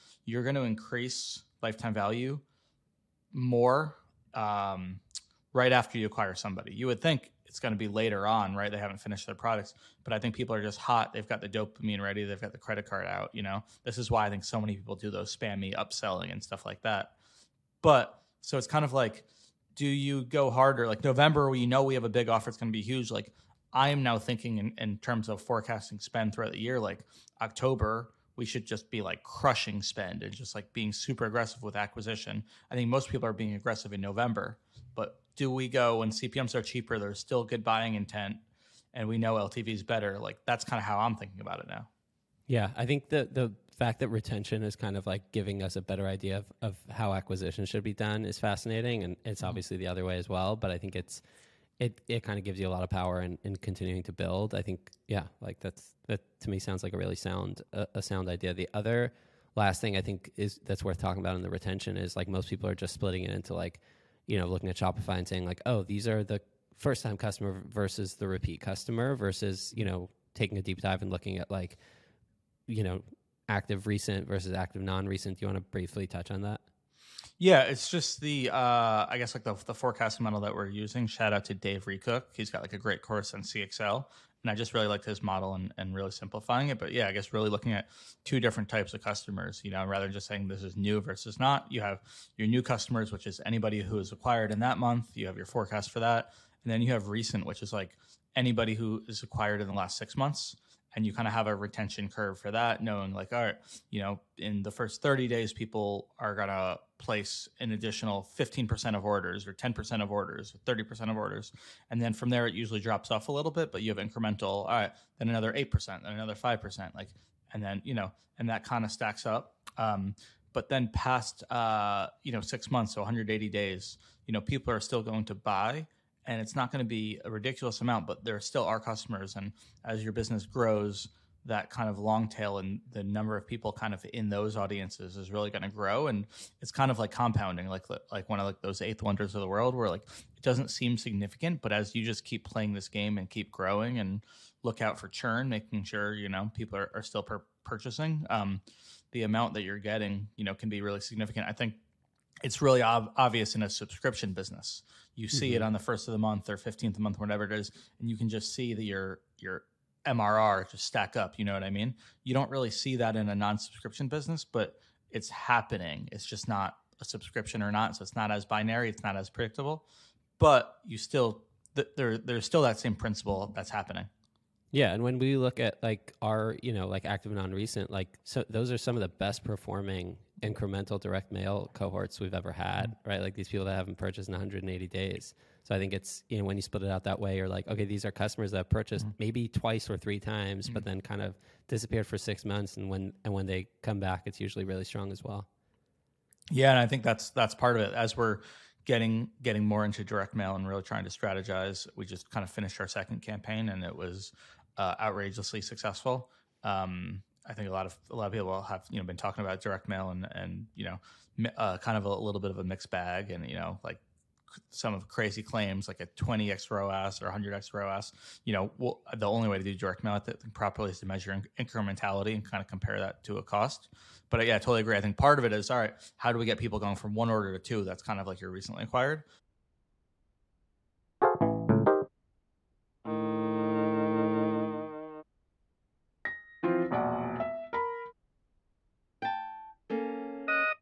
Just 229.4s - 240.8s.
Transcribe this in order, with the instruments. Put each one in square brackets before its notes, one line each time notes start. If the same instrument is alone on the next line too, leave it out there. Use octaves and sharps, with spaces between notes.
[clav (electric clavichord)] F#4 G#4 A4 C5 F5
A1 E3
C#2 A2
D#4 G4 A#4 C5
[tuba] A2 [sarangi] D#3
[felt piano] A#6
E3 F3 C4 F4
E1 A#1 D5 F#5
E5
A#4 B5
[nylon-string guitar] G5 A5
A#3 C#4 A4
[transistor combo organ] D#5 [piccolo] F#6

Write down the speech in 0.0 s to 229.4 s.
you're going to increase lifetime value more um, right after you acquire somebody. You would think it's going to be later on, right? They haven't finished their products, but I think people are just hot. They've got the dopamine ready. They've got the credit card out. You know, this is why I think so many people do those spammy upselling and stuff like that. But so it's kind of like, do you go harder? Like November, we know we have a big offer. It's going to be huge. Like I am now thinking in, in terms of forecasting spend throughout the year. Like October, we should just be like crushing spend and just like being super aggressive with acquisition. I think most people are being aggressive in November, but do we go when CPMs are cheaper? There's still good buying intent, and we know LTV is better. Like that's kind of how I'm thinking about it now. Yeah, I think the the fact that retention is kind of like giving us a better idea of, of how acquisition should be done is fascinating, and it's mm-hmm. obviously the other way as well. But I think it's it it kind of gives you a lot of power in, in continuing to build. I think yeah, like that's that to me sounds like a really sound a sound idea. The other last thing I think is that's worth talking about in the retention is like most people are just splitting it into like you know, looking at Shopify and saying like, oh, these are the first time customer versus the repeat customer versus, you know, taking a deep dive and looking at like, you know, active recent versus active non recent. Do you want to briefly touch on that? Yeah, it's just the uh, I guess like the the forecasting model that we're using. Shout out to Dave Rekuc. He's got like a great course on CXL and I just really liked his model and, and really simplifying it. But yeah, I guess really looking at two different types of customers, you know, rather than just saying this is new versus not. You have your new customers, which is anybody who is acquired in that month. You have your forecast for that. And then you have recent, which is like anybody who is acquired in the last six months and you kind of have a retention curve for that, knowing like, all right, you know, in the first 30 days, people are going to place an additional 15% of orders or 10% of orders or 30% of orders. And then from there, it usually drops off a little bit, but you have incremental, all right, then another 8%, then another 5%, like, and then, you know, and that kind of stacks up. Um, but then past, uh, you know, six months, so 180 days, you know, people are still going to buy and it's not going to be a ridiculous amount, but there still are customers. And as your business grows, that kind of long tail and the number of people kind of in those audiences is really going to grow and it's kind of like compounding like like one of like those eighth wonders of the world where like it doesn't seem significant but as you just keep playing this game and keep growing and look out for churn making sure you know people are, are still per- purchasing um, the amount that you're getting you know can be really significant i think it's really ob- obvious in a subscription business. You see mm-hmm. it on the first of the month or fifteenth of the month, whatever it is, and you can just see that your your MRR just stack up. You know what I mean? You don't really see that in a non-subscription business, but it's happening. It's just not a subscription or not, so it's not as binary. It's not as predictable, but you still th- there there's still that same principle that's happening. Yeah, and when we look at like our, you know, like active non-recent, like so those are some of the best performing incremental direct mail cohorts we've ever had, right? Like these people that haven't purchased in 180 days. So I think it's you know when you split it out that way, you're like, okay, these are customers that have purchased mm-hmm. maybe twice or three times, mm-hmm. but then kind of disappeared for six months, and when and when they come back, it's usually really strong as well. Yeah, and I think that's that's part of it. As we're getting getting more into direct mail and really trying to strategize, we just kind of finished our second campaign, and it was uh, outrageously successful. Um, I think a lot of a lot of people have you know been talking about direct mail and and you know uh, kind of a little bit of a mixed bag and you know like some of crazy claims like a 20x ROAS or 100x ROAS. You know, well, the only way to do direct mail properly is to measure incrementality and kind of compare that to a cost. But yeah, I totally agree. I think part of it is all right. How do we get people going from one order to two? That's kind of like you're recently acquired,